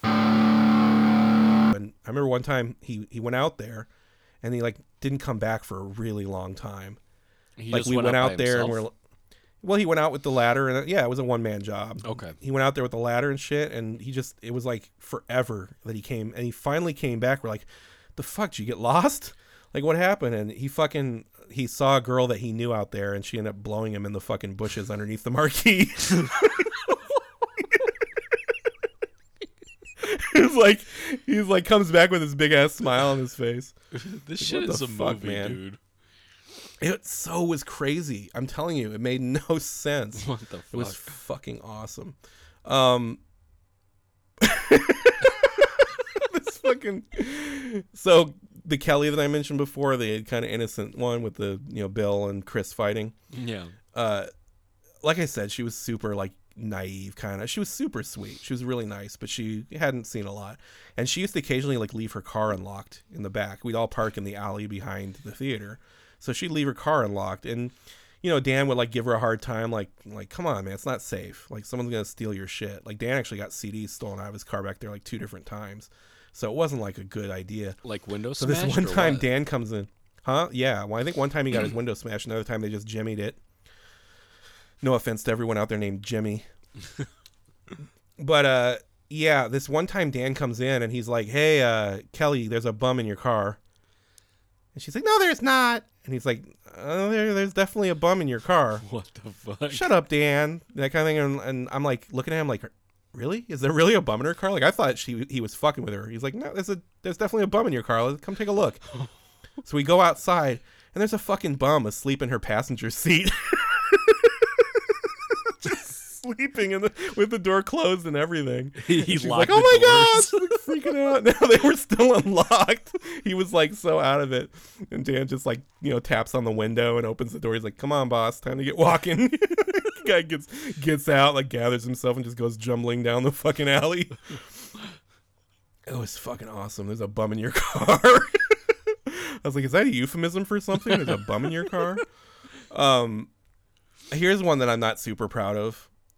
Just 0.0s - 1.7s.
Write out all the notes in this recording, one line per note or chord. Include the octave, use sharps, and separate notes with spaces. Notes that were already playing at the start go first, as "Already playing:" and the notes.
A2 D3